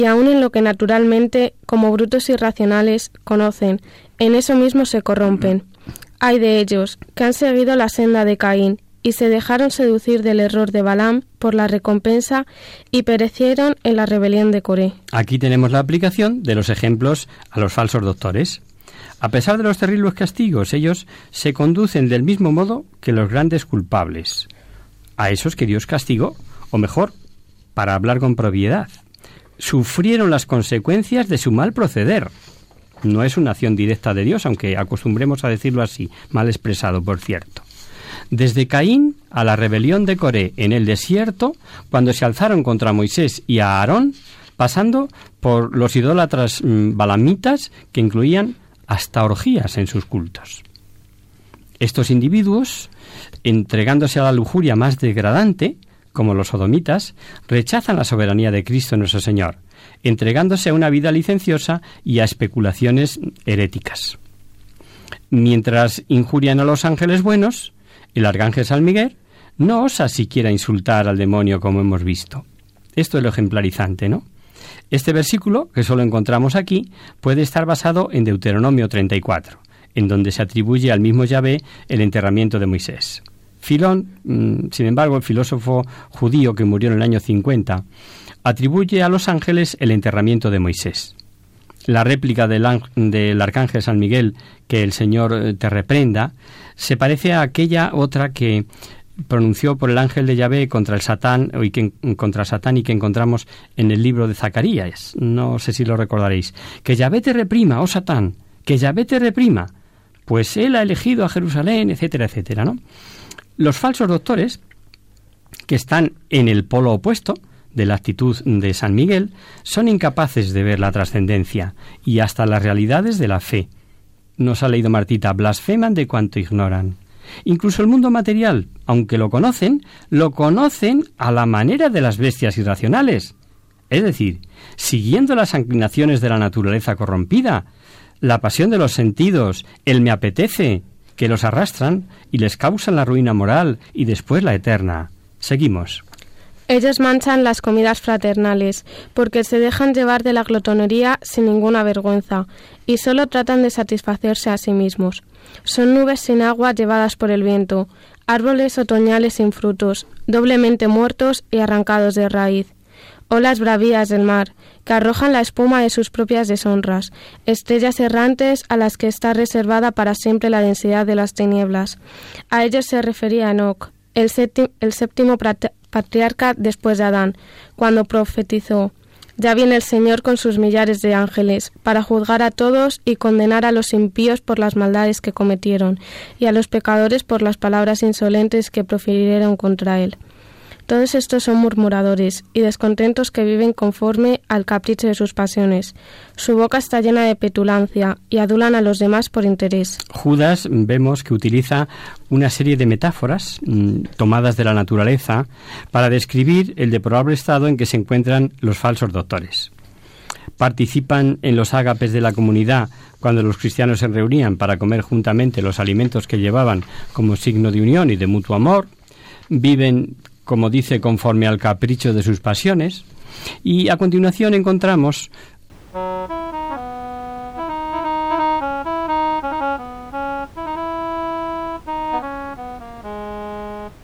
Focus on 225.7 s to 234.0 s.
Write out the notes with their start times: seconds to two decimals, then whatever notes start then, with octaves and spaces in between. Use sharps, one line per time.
225.94 F#3
226.29 E4
226.52 D#4
226.70 C#4
226.75 B3
227.57 E4
227.68 D#4
227.92 E4
228.03 D#4
228.30 E4
228.38 D#4
228.61 C#4
228.85 E4
229.08 D#4
229.43 C#4
229.51 D#4
229.60 C#4
229.78 B3
230.12 C#4
230.56 E4
230.66 D#4
230.76 E4
231.87 D#4
232.13 B3
232.22 C#4
232.57 B3
232.80 A#3
233.03 G#3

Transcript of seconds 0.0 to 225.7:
aun en lo que naturalmente, como brutos irracionales, conocen, en eso mismo se corrompen. Hay de ellos, que han seguido la senda de Caín, y se dejaron seducir del error de Balaam por la recompensa y perecieron en la rebelión de Coré. Aquí tenemos la aplicación de los ejemplos a los falsos doctores. A pesar de los terribles castigos, ellos se conducen del mismo modo que los grandes culpables. A esos que Dios castigó, o mejor, para hablar con propiedad, sufrieron las consecuencias de su mal proceder no es una acción directa de Dios, aunque acostumbremos a decirlo así, mal expresado, por cierto. Desde Caín a la rebelión de Coré en el desierto, cuando se alzaron contra Moisés y a Aarón, pasando por los idólatras mm, balamitas que incluían hasta orgías en sus cultos. Estos individuos, entregándose a la lujuria más degradante, como los sodomitas, rechazan la soberanía de Cristo nuestro Señor entregándose a una vida licenciosa y a especulaciones heréticas. Mientras injurian a los ángeles buenos, el arcángel San Miguel no osa siquiera insultar al demonio como hemos visto. Esto es lo ejemplarizante, ¿no? Este versículo, que solo encontramos aquí, puede estar basado en Deuteronomio 34, en donde se atribuye al mismo Yahvé el enterramiento de Moisés. Filón, mm, sin embargo, el filósofo judío que murió en el año 50, atribuye a los ángeles el enterramiento de Moisés. La réplica del, del arcángel San Miguel, que el Señor eh, te reprenda, se parece a aquella otra que pronunció por el ángel de Yahvé contra el Satán y que, contra Satán y que encontramos en el libro de Zacarías. No sé si lo recordaréis. Que Yahvé te reprima, oh Satán, que Yahvé te reprima, pues él ha elegido a Jerusalén, etcétera, etcétera, ¿no? Los falsos doctores, que están en el polo opuesto de la actitud de San Miguel, son incapaces de ver la trascendencia y hasta las realidades de la fe. Nos ha leído Martita, blasfeman de cuanto ignoran. Incluso el mundo material, aunque lo conocen, lo conocen a la manera de las bestias irracionales. Es decir, siguiendo las inclinaciones de la naturaleza corrompida, la pasión de los sentidos, el me apetece, que los arrastran y les causan la ruina moral y después la eterna. Seguimos. Ellos manchan las comidas fraternales, porque se dejan llevar de la glotonería sin ninguna vergüenza, y solo tratan de satisfacerse a sí mismos. Son nubes sin agua llevadas por el viento, árboles otoñales sin frutos, doblemente muertos y arrancados de raíz. Olas bravías del mar, que arrojan la espuma de sus propias deshonras, estrellas errantes a las que está reservada para siempre la densidad de las tinieblas. A ellos se refería Enoch, el, el séptimo patriarca después de Adán, cuando profetizó ya viene el Señor con sus millares de ángeles, para juzgar a todos y condenar a los impíos por las maldades que cometieron, y a los pecadores por las palabras insolentes que profirieron contra él. Todos estos son murmuradores y descontentos que viven conforme al capricho de sus pasiones. Su boca está llena de petulancia y adulan a los demás por interés. Judas vemos que utiliza una serie de metáforas mm, tomadas de la naturaleza para describir el deplorable estado en que se encuentran los falsos doctores. Participan en los ágapes de la comunidad cuando los cristianos se reunían para comer juntamente los alimentos que llevaban como signo de unión y de mutuo amor, viven como dice, conforme al capricho de sus pasiones. Y a continuación encontramos